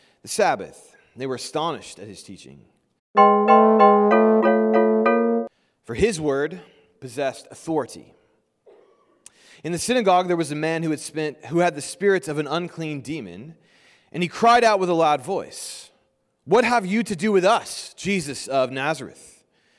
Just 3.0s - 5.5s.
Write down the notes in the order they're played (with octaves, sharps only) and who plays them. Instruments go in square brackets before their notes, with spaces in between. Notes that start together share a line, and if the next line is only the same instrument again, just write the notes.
[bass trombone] G#3 [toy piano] B4 D#5 G5 C6
[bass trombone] A3 [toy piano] B4 D#5 G5 C6
[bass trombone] G#3 [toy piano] B4 D#5 G5 C6
[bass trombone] A3 [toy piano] F4 A4 C#5 F5
[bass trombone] A3 [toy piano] F4 A4 C#5 F5
[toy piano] F4 A4 C#5 F5
[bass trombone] A#3 [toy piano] F4 A4 C#5 F5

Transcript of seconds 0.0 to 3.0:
the Sabbath. They were astonished at his teaching,